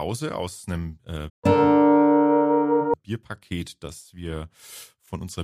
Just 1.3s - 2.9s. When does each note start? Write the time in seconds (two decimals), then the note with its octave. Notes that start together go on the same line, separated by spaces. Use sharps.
1.45 D3 D4 A#4